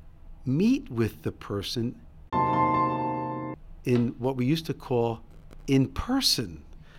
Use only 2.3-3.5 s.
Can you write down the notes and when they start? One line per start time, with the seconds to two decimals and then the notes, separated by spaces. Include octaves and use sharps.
2.32 C3 F#3 A#3 D#4 A5 C6
2.53 A5 C6
2.74 A5 C6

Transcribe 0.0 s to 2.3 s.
meet with the person